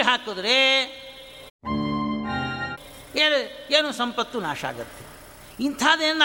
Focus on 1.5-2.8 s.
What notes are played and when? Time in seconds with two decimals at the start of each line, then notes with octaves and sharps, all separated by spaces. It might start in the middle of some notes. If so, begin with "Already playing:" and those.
1.63 A1 D2 C6
2.25 E2 C3 G5 G#5 F6 A#6